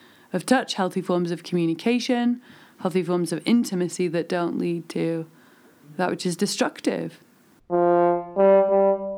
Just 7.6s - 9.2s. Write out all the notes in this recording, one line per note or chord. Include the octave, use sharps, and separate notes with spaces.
F3
G3
G3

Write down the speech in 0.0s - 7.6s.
of touch, healthy forms of communication? healthy forms of intimacy that don't lead to that which is destructive.